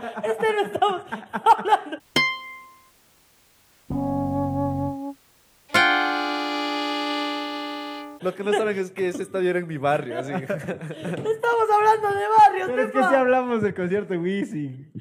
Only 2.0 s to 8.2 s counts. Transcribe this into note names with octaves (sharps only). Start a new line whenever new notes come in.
C6
F#1 B3 C#4
D4 F4 G#4 F#5 G5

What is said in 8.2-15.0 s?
Lo que no saben es que ese estadio era en mi barrio. Así. Estamos hablando de barrios, Pero es que sí hablamos del concierto de Wisin.